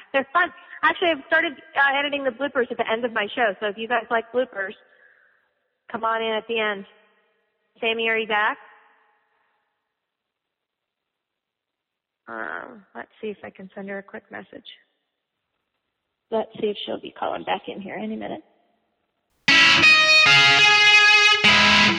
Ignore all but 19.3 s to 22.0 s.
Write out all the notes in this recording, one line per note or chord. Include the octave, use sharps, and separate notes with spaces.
C#4 E4
D#5
G#4 F5
G#4
G#3 E4